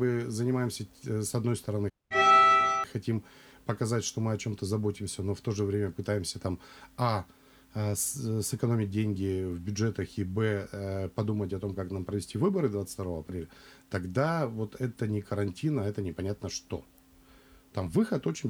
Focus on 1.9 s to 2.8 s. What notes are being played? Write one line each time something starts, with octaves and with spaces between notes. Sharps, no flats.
G4 E5